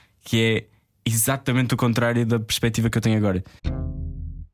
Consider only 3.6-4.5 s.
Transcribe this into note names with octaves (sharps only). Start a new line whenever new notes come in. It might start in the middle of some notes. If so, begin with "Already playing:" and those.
E1 D#2 C3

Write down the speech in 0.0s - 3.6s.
Que é exatamente o contrário da perspectiva que eu tenho agora.